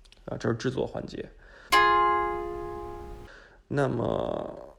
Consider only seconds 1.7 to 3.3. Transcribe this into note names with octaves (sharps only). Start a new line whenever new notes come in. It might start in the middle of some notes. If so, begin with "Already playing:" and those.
F4 G#4